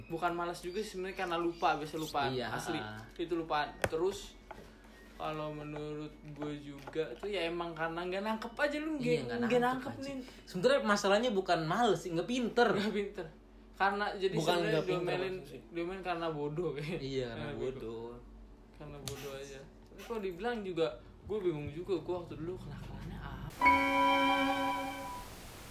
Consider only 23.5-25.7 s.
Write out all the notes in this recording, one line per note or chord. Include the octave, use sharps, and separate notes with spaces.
C#4 G5 B5 C#7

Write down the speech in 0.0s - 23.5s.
Bukan males juga sebenarnya karena lupa, biasa lupa Iya. asli. Itu lupaan. Terus kalau menurut gue juga tuh ya emang karena nggak nangkep aja lu nggak iya nggak nangkep anjing. nih sebenarnya masalahnya bukan males nggak pinter nggak pinter karena jadi Bukan nggak diomelin diomelin karena bodoh kayak iya karena bodoh karena bodoh aja tapi kalau dibilang juga gue bingung juga gue waktu dulu kenakalannya